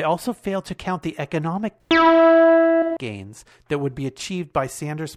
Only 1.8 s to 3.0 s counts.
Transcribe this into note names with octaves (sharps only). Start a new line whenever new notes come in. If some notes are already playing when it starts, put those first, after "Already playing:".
E4